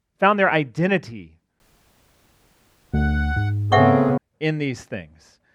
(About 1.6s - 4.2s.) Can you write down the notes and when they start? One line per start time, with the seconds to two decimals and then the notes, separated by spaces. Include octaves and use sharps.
2.94 D2 F#5
3.36 G#2
3.72 C#3 A3 B3 C4 G#4 E5 F#5 C#6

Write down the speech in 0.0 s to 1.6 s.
found their identity